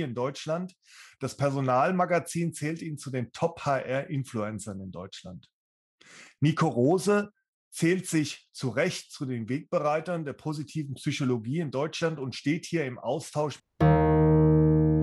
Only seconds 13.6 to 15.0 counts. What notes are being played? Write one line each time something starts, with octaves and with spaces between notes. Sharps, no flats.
D#2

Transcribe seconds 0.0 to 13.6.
in Deutschland. Das Personalmagazin zählt ihn zu den Top-HR-Influencern in Deutschland. Nico Rose zählt sich zu Recht zu den Wegbereitern der positiven Psychologie in Deutschland und steht hier im Austausch